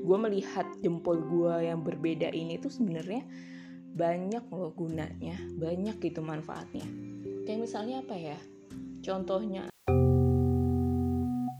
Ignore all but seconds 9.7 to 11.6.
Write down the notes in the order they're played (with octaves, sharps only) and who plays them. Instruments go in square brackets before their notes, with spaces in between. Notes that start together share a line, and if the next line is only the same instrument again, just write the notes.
[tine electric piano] F2 G4 [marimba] C3 [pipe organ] B3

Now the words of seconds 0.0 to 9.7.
gue melihat jempol gue yang berbeda ini tuh sebenarnya banyak loh gunanya banyak gitu manfaatnya. Kayak misalnya apa ya? Contohnya